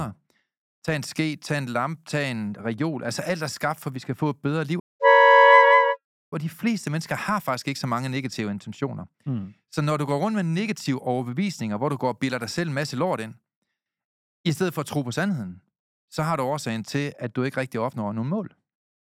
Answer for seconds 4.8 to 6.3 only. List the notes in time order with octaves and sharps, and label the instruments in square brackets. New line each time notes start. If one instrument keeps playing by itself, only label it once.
[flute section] A#4 C#5 B5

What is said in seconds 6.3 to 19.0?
Og de fleste mennesker har faktisk ikke så mange negative intentioner. Hmm. Så når du går rundt med negative overbevisninger, hvor du går og bilder dig selv en masse lort ind, i stedet for at tro på sandheden, så har du årsagen til, at du ikke rigtig opnår nogle mål.